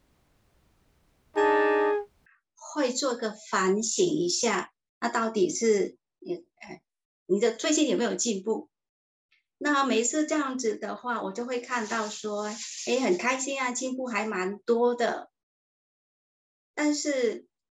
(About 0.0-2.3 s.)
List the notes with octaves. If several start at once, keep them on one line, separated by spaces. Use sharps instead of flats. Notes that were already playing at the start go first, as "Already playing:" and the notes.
D4 D#4 G#4 A5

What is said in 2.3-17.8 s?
会做个反省一下，那到底是你哎，你的最近有没有进步？那每次这样子的话，我就会看到说，哎，很开心啊，进步还蛮多的。但是